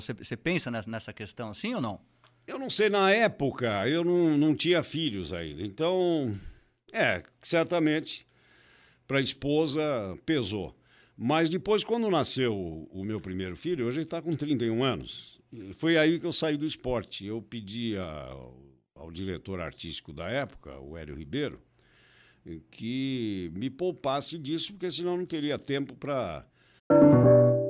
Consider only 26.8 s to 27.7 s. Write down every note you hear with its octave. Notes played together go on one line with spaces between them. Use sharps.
D3 E4 B4 D5
D3
B2
B2 D4 G4 D5